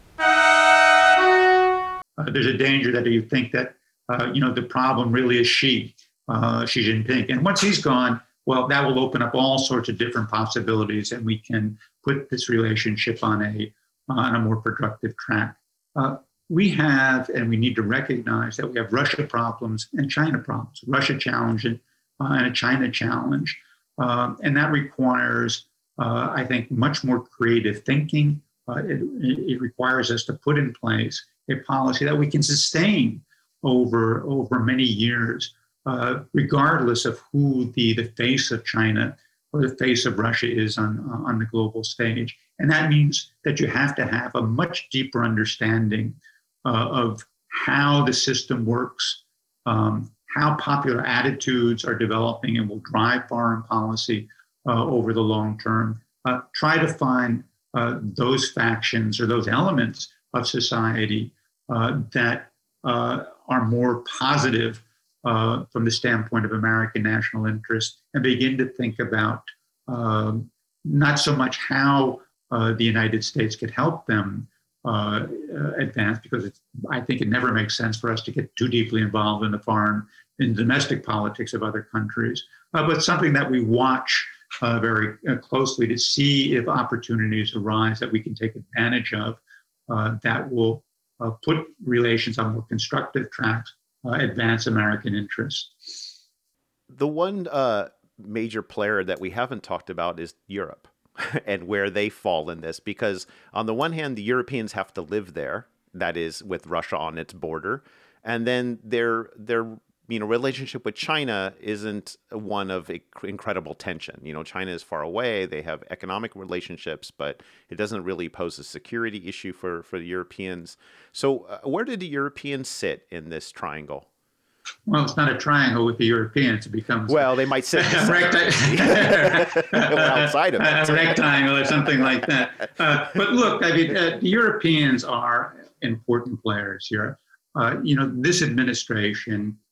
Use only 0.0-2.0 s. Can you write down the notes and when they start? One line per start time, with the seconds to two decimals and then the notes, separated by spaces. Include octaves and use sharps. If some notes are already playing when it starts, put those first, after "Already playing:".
0.21 D#4 E5 F#5
1.17 F#4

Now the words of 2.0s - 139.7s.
Uh, there's a danger that you think that uh, you know the problem really is Xi, uh, Xi Jinping, and once he's gone, well, that will open up all sorts of different possibilities, and we can put this relationship on a on a more productive track. Uh, we have, and we need to recognize that we have Russia problems and China problems. Russia challenge and, and a China challenge, um, and that requires uh, I think, much more creative thinking. Uh, it, it, requires us to put in place a policy that we can sustain over, over many years, uh, regardless of who the, the face of China or the face of Russia is on, on the global stage. And that means that you have to have a much deeper understanding uh, of how the system works, um, how popular attitudes are developing and will drive foreign policy, uh, over the long term. Uh, try to find uh, those factions or those elements of society that are more positive from the standpoint of American national interest and begin to think about um, not so much how uh, the United States could help them uh, advance, because I think it never makes sense for us to get too deeply involved in the foreign, in domestic politics of other countries, uh, but something that we watch uh, very uh, closely to see if opportunities arise that we can take advantage of uh, that will uh, put relations on more constructive tracks, uh, advance American interests. The one uh, major player that we haven't talked about is Europe. and where they fall in this, because on the one hand, the Europeans have to live there, that is, with Russia on its border, and then they're they're you know relationship with China isn't one of incredible tension. You know, China is far away; they have economic relationships, but it doesn't really pose a security issue for for the Europeans. So, uh, where did the Europeans sit in this triangle? Well, it's not a triangle with the Europeans. It becomes well, they might sit recti- outside of it. a rectangle or something like that. Uh, but look, I mean, uh, the Europeans are important players here. Uh, you know, this administration